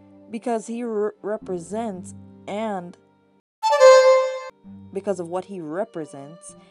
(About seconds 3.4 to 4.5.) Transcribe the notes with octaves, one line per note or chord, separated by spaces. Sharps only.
A5
D5
C5